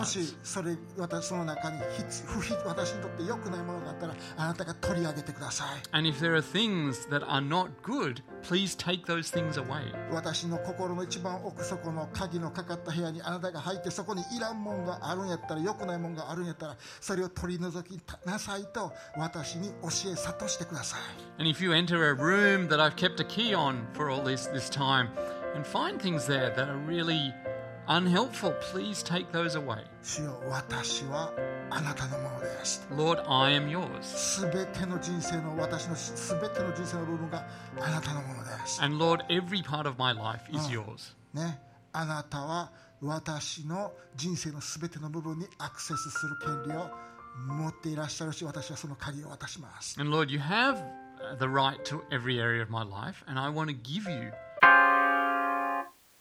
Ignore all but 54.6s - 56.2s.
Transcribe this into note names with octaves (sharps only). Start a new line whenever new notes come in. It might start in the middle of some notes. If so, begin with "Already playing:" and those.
C#4 F4 G4 G#4 C5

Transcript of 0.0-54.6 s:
しそれ私その中に必不必私にとって良くないものがあったらあなたが取り上げてください And if there are things that are not good, please take those things away. 私の心の一番奥底の鍵のかかった部屋にあなたが入ってそこにいらんもんがあるんやったら良くないもんがあるんやったらそれを取り除きなさいと私に教え諭してください And if you enter a room that I've kept a key on for all this this time and find things there that are really unhelpful, please take those away. 主よ私は あなたのものです Lord, I am yours. すべての人生の私のすべての人生の部分が あなたのものです And Lord, every part of my life is yours. ねあなたは私の人生のすべての部分にアクセスする権利を 持っていらっしゃるし私はその鍵を渡します And Lord, you have the right to every area of my life, and I want to give you